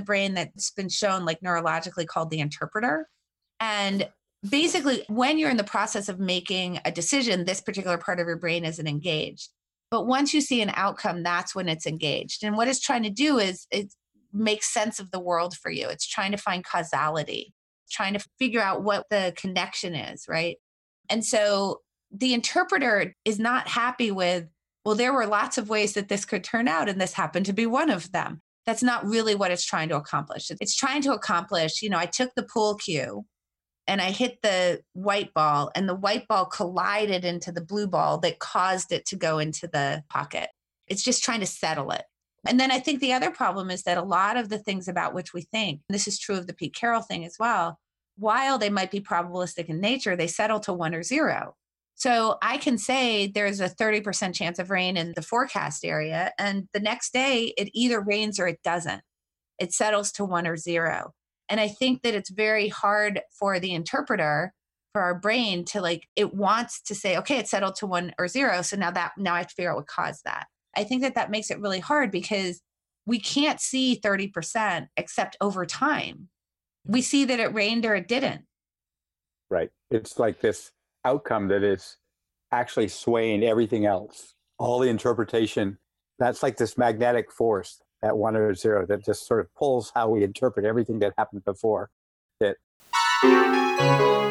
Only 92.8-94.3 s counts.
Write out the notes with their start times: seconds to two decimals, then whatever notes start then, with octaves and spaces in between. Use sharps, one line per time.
92.93 A#5 B5 C#6 E6 F#6 A6
93.22 C4 F#4 G4 A4
93.53 G#5
93.76 C#3 B4 C#5 G#5 B6
93.99 G#3 G#4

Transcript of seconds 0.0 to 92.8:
brain that's been shown like neurologically called the interpreter. And basically, when you're in the process of making a decision, this particular part of your brain isn't engaged. But once you see an outcome, that's when it's engaged. And what it's trying to do is it makes sense of the world for you. It's trying to find causality, trying to figure out what the connection is, right? And so the interpreter is not happy with well, there were lots of ways that this could turn out, and this happened to be one of them. That's not really what it's trying to accomplish. It's trying to accomplish, you know, I took the pool cue and I hit the white ball, and the white ball collided into the blue ball that caused it to go into the pocket. It's just trying to settle it. And then I think the other problem is that a lot of the things about which we think, this is true of the Pete Carroll thing as well, while they might be probabilistic in nature, they settle to one or zero. So I can say there's a 30% chance of rain in the forecast area. And the next day, it either rains or it doesn't. It settles to one or zero. And I think that it's very hard for the interpreter, for our brain to like, it wants to say, okay, it settled to one or zero. So now that, now I have to figure out what caused that. I think that that makes it really hard because we can't see 30% except over time. We see that it rained or it didn't. Right. It's like this outcome that is actually swaying everything else. All the interpretation, that's like this magnetic force at one or zero that just sort of pulls how we interpret everything that happened before. That